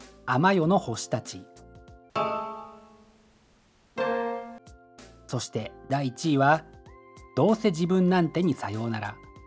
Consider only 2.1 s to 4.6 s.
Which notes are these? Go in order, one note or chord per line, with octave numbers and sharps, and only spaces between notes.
G#3 A3
A#3 C5 A5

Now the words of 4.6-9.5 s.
そして第1位は どうせ自分なんてにさようなら。